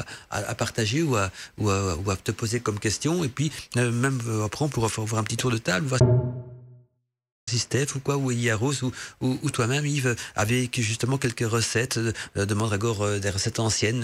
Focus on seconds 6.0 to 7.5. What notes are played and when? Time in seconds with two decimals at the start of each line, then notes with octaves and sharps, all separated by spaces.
6.01 B2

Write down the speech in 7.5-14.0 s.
si Steph ou quoi, ou Ilia Rose ou, ou, ou toi-même, Yves, avec justement quelques recettes de, de mandragore, euh, des recettes anciennes,